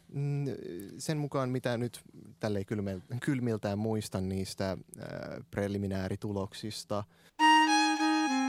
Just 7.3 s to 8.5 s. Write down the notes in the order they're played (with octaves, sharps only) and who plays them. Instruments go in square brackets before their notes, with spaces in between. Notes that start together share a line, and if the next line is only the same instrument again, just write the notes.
[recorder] D#4 [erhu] A#5
[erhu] G#5
[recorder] D#4 [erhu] G#5
[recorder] C4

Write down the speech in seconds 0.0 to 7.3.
Mm, sen mukaan, mitä nyt tälle kylmiltään muistan niistä preliminäärituloksista,